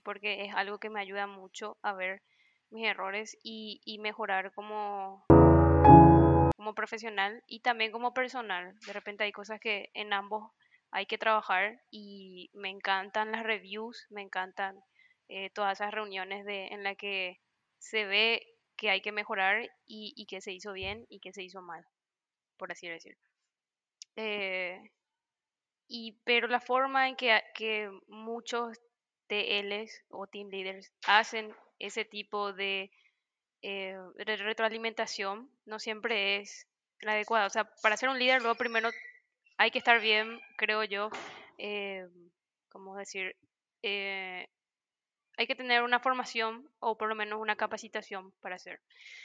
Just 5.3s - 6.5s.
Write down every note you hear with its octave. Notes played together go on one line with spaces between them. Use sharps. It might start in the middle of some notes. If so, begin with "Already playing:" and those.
Already playing: E2 C#3 E3
C#3 E3 G#5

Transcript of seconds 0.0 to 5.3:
porque es algo que me ayuda mucho a ver mis errores y, y mejorar como,